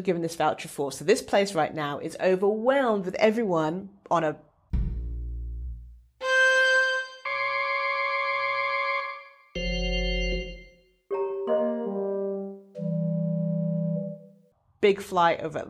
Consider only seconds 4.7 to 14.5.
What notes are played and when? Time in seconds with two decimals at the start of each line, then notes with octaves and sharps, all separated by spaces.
4.73 A#1
6.22 C5 G6
7.25 C#5 C6 D6
9.56 F#1 F3 F#4 C5
11.11 G4 C#5 A#5
11.47 A#3 C5 D#5 C6
11.85 G3
12.77 E3 G3